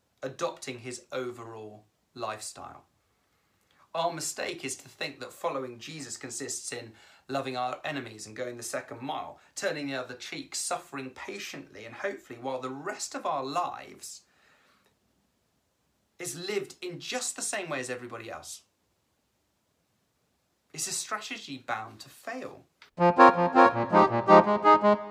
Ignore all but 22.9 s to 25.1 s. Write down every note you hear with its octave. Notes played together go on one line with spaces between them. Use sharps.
F3
C4 F4 A#4 C#5
F3
C4 F4 A#4 C#5
A#2
F3 G#3 D#4 G4
A#2
F3 G#3 D#4 G4
G#3
D#4 G#4
G#3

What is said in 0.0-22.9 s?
adopting his overall lifestyle. Our mistake is to think that following Jesus consists in loving our enemies and going the second mile, turning the other cheek, suffering patiently, and hopefully, while the rest of our lives is lived in just the same way as everybody else. It's a strategy bound to fail.